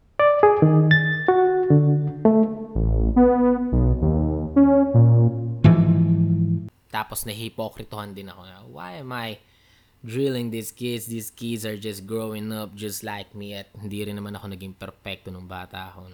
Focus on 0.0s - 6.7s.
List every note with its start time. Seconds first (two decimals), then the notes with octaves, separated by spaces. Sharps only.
0.19 D5
0.43 G#4
0.62 D#3
0.91 A6
1.28 F#4
1.70 D3
2.25 A3
2.75 A1
3.16 B3
3.72 B1
4.02 D#2
4.56 C#4
4.94 A#2
5.64 G#2 E3 F3